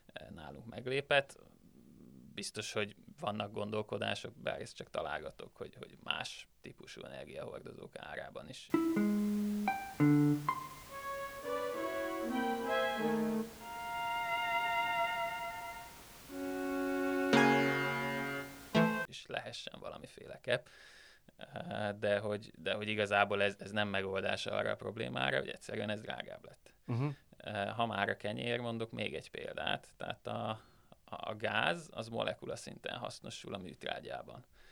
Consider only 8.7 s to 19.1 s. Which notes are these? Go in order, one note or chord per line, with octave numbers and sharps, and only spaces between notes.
E4
G#3
G5
D3
C6
C#5
C#4 B4 D5
E4 F#4 C#5
A#3 C4 G5 B5
C5 E5 G#5
D#3 A3
F5 A#5
C#4 F#4
C#3 A#3 G#5
E3 A3 C5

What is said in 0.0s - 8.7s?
Nálunk meglépett, biztos, hogy vannak gondolkodások, bár ezt csak találgatok, hogy, hogy más típusú energiahordozók árában is,